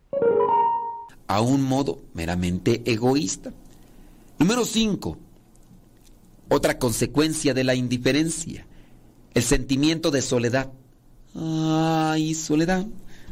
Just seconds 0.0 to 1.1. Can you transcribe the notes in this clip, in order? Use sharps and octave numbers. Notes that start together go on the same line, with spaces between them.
C#5
A#4
G#4
B5
A#5